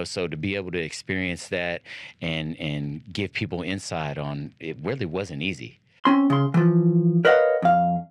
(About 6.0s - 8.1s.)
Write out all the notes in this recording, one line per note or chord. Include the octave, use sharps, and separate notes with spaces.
C4 C#4 C6
C#3 C6
E3 F3
A#4 B4 C#5 D#5 F5 F#5
F2 F5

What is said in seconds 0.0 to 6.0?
So to be able to experience that and and give people insight on it really wasn't easy.